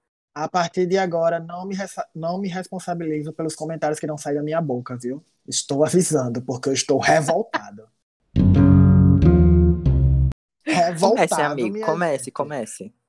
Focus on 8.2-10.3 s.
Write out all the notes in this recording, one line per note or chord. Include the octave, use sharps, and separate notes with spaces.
G1 F#2
A#1 F#2 C#3
D#2 F3
C2